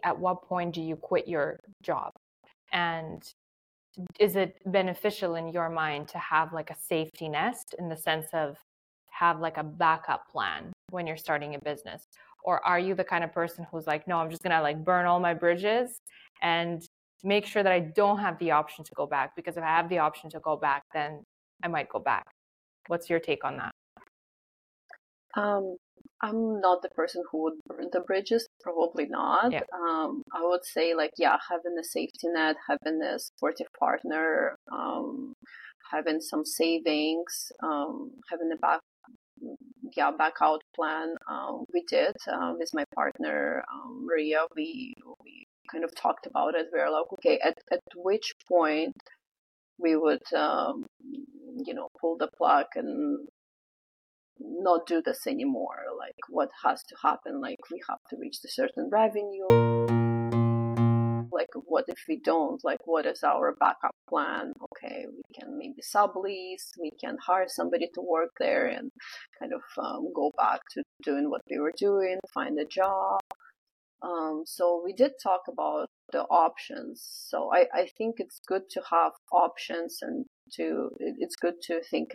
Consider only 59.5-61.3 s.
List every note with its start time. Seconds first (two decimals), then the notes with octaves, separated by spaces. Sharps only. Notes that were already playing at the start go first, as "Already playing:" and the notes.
Already playing: A#2 A#4
59.88 A#2
60.32 A#2
60.77 A#2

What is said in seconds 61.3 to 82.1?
Like what if we don't? Like what is our backup plan? Okay we can maybe sublease. We can hire somebody to work there and kind of um, go back to doing what we were doing find a job. Um, so we did talk about the options. So I, I think it's good to have options and to it's good to think